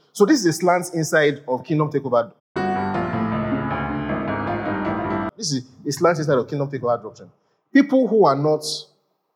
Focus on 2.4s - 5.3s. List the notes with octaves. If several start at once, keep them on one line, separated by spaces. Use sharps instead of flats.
G1 F#4
G2
A#1 F4
A2
C#2
C#3
D2
D3
G#1 E4
G#2
A1 F4
G2 D#4
A1 E4
F4
G2
E4